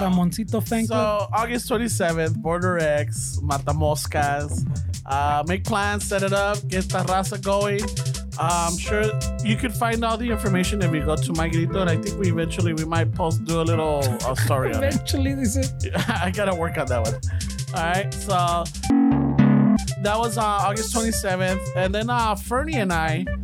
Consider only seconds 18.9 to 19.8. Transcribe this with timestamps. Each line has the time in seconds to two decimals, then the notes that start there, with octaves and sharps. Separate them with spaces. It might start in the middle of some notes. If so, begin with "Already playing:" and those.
Already playing: A#3 C#4
19.11 C#2
19.38 C#3 G#3 B3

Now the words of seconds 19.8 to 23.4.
that was uh, August 27th, and then uh, Fernie and I